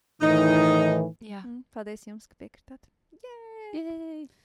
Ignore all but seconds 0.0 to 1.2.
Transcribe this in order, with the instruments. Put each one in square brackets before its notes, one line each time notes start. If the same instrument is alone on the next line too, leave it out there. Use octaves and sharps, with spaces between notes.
[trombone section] A2 D#3 E3 [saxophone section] D#4